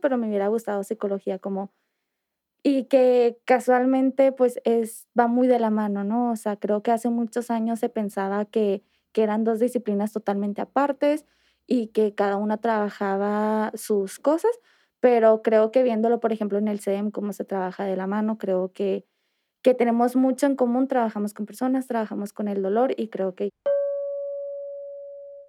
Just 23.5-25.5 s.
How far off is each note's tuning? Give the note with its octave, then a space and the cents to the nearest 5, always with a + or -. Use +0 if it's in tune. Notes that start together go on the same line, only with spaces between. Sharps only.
C#5 +30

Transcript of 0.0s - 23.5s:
pero me hubiera gustado psicología como y que casualmente pues es va muy de la mano, ¿no? O sea, creo que hace muchos años se pensaba que, que eran dos disciplinas totalmente apartes y que cada una trabajaba sus cosas, pero creo que viéndolo, por ejemplo, en el CEM, cómo se trabaja de la mano, creo que que tenemos mucho en común, trabajamos con personas, trabajamos con el dolor y creo que